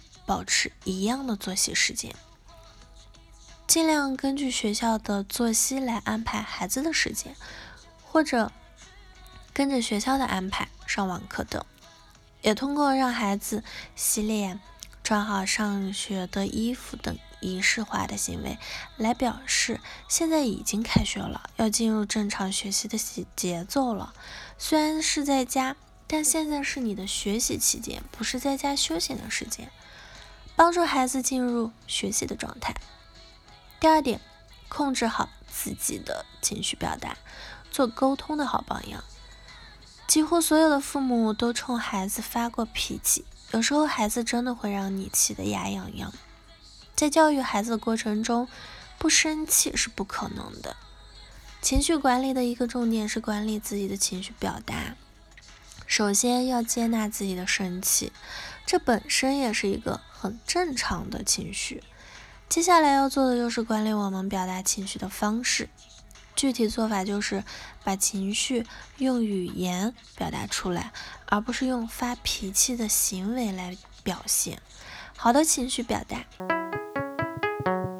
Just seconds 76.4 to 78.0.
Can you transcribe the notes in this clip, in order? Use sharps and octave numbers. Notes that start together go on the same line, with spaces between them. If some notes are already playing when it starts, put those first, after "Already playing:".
Already playing: F#3
E4
G#4
C#4
E4
G#4
F#3